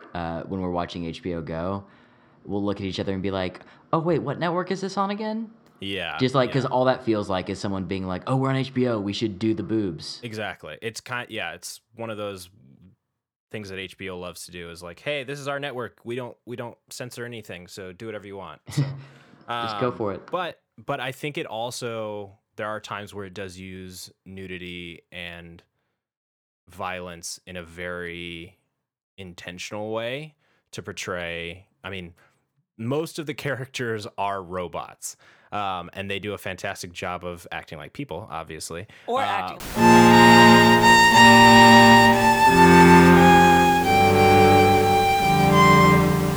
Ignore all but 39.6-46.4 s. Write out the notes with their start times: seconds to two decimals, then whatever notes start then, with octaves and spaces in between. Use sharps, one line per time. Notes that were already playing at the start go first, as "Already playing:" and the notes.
39.79 A#2 F3 G#3 A5
40.13 A#5
40.81 A#5
41.13 A#2 G3 A#5
42.15 A5
42.49 F2 C3 F3
43.16 G#5
43.84 G2 D3 F#3 G5
44.17 G5
44.85 G5
45.19 F2 D3 G3
45.53 C6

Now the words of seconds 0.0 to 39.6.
uh, when we're watching HBO Go, we'll look at each other and be like, "Oh wait, what network is this on again?" Yeah, Just like yeah. because all that feels like is someone being like, "Oh, we're on HBO. We should do the boobs." Exactly. It's kind yeah, it's one of those things that HBO loves to do is like, "Hey, this is our network. We don't we don't censor anything, so do whatever you want." So, Just go um, for it. But but I think it also there are times where it does use nudity and violence in a very intentional way to portray. I mean, most of the characters are robots. Um, and they do a fantastic job of acting like people, obviously, Or Uh, acting